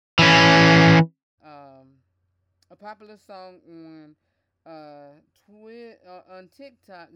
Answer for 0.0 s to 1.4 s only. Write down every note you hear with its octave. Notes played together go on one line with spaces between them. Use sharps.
E3 C#4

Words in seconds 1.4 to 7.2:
um, a popular song on uh, twi- uh, on TikTok